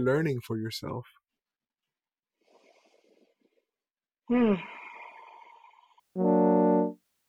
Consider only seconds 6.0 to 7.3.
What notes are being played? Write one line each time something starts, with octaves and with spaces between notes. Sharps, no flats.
F#3 A#3 D4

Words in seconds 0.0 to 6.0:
learning for yourself. Hmm.